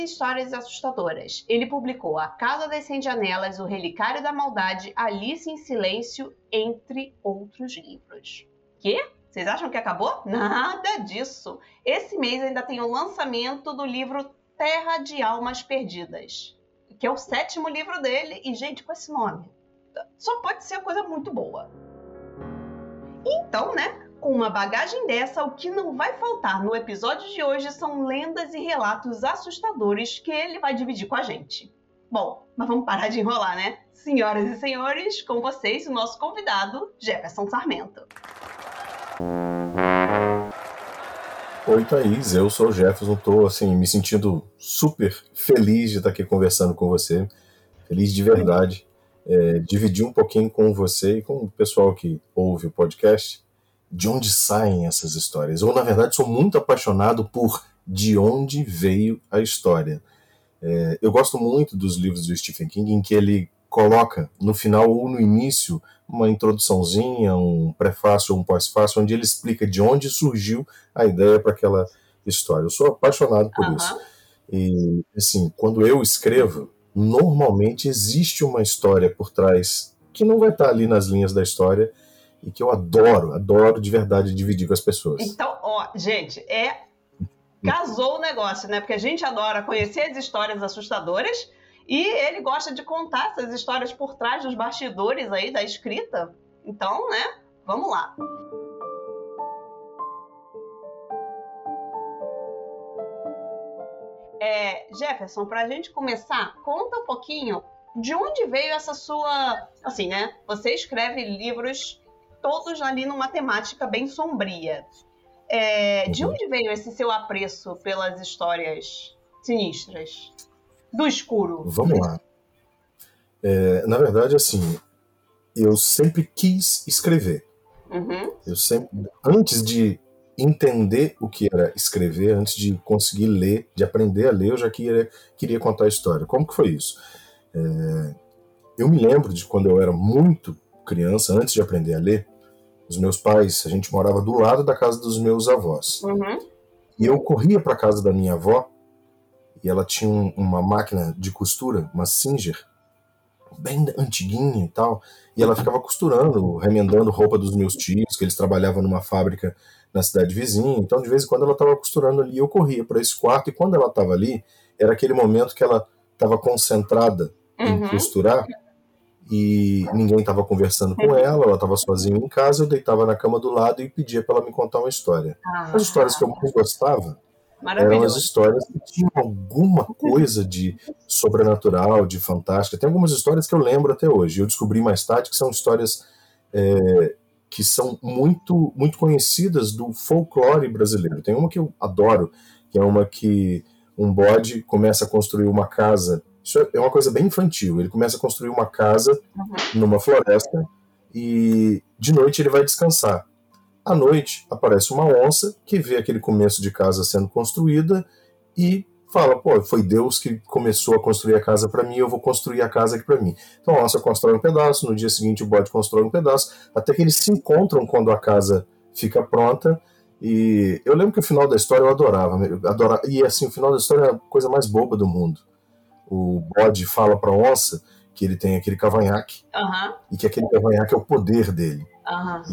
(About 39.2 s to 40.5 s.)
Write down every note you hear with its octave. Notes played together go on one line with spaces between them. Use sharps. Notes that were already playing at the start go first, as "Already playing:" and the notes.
Already playing: F2
F#2
G#2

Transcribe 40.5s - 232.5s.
Oi, Thaís, eu sou o Jefferson, tô assim, me sentindo super feliz de estar aqui conversando com você, feliz de verdade, é, dividir um pouquinho com você e com o pessoal que ouve o podcast de onde saem essas histórias. Ou, na verdade, sou muito apaixonado por de onde veio a história. É, eu gosto muito dos livros do Stephen King em que ele coloca no final ou no início uma introduçãozinha, um prefácio ou um pós-fácio, onde ele explica de onde surgiu a ideia para aquela história. Eu sou apaixonado por uhum. isso. E, assim, quando eu escrevo, normalmente existe uma história por trás que não vai estar ali nas linhas da história, e que eu adoro, adoro de verdade dividir com as pessoas. Então, ó, gente, é casou o negócio, né? Porque a gente adora conhecer as histórias assustadoras e ele gosta de contar essas histórias por trás dos bastidores aí da escrita. Então, né? Vamos lá. É, Jefferson, para a gente começar, conta um pouquinho de onde veio essa sua. Assim, né? Você escreve livros todos ali numa temática bem sombria. É, de uhum. onde veio esse seu apreço pelas histórias sinistras? Do escuro? Vamos lá. É, na verdade, assim, eu sempre quis escrever. Uhum. Eu sempre, antes de entender o que era escrever, antes de conseguir ler, de aprender a ler, eu já queria, queria contar a história. Como que foi isso? É, eu me lembro de quando eu era muito criança, antes de aprender a ler, os meus pais, a gente morava do lado da casa dos meus avós. Uhum. E eu corria para casa da minha avó e ela tinha um, uma máquina de costura, uma Singer, bem antiguinha e tal, e ela ficava costurando, remendando roupa dos meus tios, que eles trabalhavam numa fábrica na cidade vizinha. Então, de vez em quando ela estava costurando ali, eu corria para esse quarto e quando ela estava ali, era aquele momento que ela estava concentrada uhum. em costurar e ninguém estava conversando com ela, ela estava sozinha em casa, eu deitava na cama do lado e pedia para ela me contar uma história. Ah, as histórias que eu mais gostava eram as histórias que tinham alguma coisa de sobrenatural, de fantástica. Tem algumas histórias que eu lembro até hoje. Eu descobri mais tarde que são histórias é, que são muito, muito conhecidas do folclore brasileiro. Tem uma que eu adoro, que é uma que um bode começa a construir uma casa isso é uma coisa bem infantil. Ele começa a construir uma casa uhum. numa floresta e de noite ele vai descansar. À noite aparece uma onça que vê aquele começo de casa sendo construída e fala: pô, foi Deus que começou a construir a casa para mim, eu vou construir a casa aqui para mim. Então a onça constrói um pedaço, no dia seguinte o bode constrói um pedaço, até que eles se encontram quando a casa fica pronta. E eu lembro que o final da história eu adorava, adorava e assim, o final da história é a coisa mais boba do mundo. O bode fala pra onça que ele tem aquele cavanhaque uhum. e que aquele cavanhaque é o poder dele. Uhum.